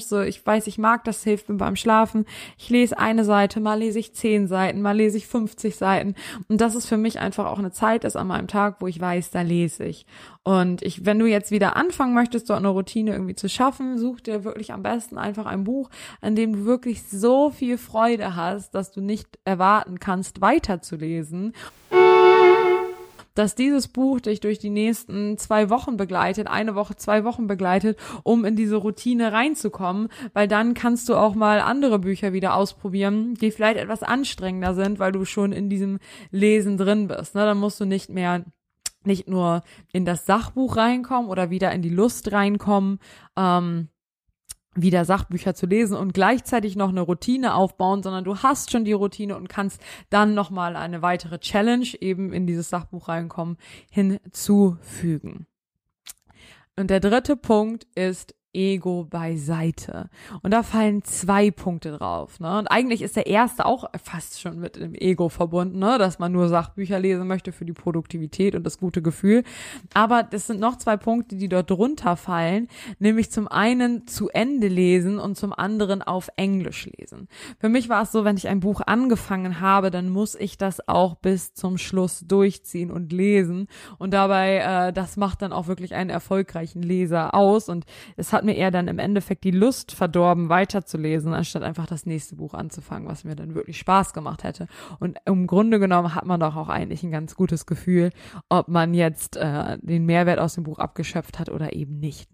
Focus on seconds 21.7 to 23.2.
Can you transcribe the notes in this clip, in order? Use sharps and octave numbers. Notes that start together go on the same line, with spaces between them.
F#4 A4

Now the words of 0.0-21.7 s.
So, ich weiß, ich mag das, hilft mir beim Schlafen. Ich lese eine Seite, mal lese ich zehn Seiten, mal lese ich 50 Seiten. Und das ist für mich einfach auch eine Zeit ist an meinem Tag, wo ich weiß, da lese ich. Und ich, wenn du jetzt wieder anfangen möchtest, dort eine Routine irgendwie zu schaffen, such dir wirklich am besten einfach ein Buch, an dem du wirklich so viel Freude hast, dass du nicht erwarten kannst, weiterzulesen,